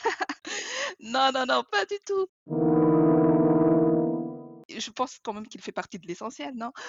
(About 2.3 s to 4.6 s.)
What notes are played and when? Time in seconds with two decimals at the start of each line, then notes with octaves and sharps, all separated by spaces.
2.49 D3 E3 A#3 B3 D#4 E4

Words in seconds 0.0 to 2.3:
non, non, non, pas du tout.